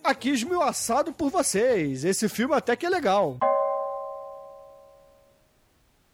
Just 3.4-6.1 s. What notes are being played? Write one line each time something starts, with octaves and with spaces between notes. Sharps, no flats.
C#5 D#5 G5 C6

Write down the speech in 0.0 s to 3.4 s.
Aqui esmiuçado por vocês. Esse filme até que é legal.